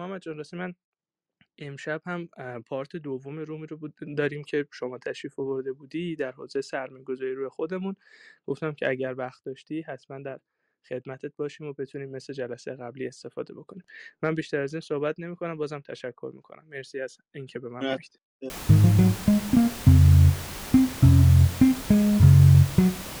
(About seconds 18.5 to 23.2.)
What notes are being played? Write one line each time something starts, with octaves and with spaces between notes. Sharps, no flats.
G#2 D#3
F3
F#3
G#3
C4
A#3
F2 C#3 C4
C4
F2 C3 C#4
C4
G#3
F#2 C#3
F#3